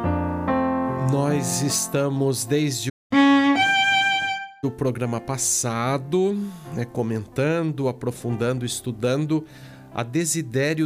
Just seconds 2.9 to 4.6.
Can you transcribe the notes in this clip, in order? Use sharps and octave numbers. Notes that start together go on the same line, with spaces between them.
C#4
G5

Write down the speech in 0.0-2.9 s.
Nós estamos desde